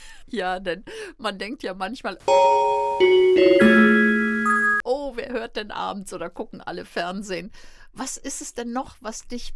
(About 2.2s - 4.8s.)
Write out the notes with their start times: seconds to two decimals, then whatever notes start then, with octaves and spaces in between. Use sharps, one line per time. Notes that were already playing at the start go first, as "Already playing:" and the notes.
2.28 G#4 C#5 G5 A#5
3.00 F#4
3.36 E4 F4 C#5
3.59 A3 G#4 F6 G#6 B6
4.46 D#6 G#6